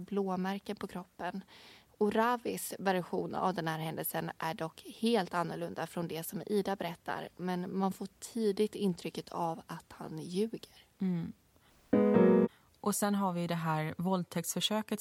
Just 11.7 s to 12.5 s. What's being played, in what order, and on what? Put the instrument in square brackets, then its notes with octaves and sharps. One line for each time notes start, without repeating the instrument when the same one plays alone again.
[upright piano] G#3 B3
F#3 A#3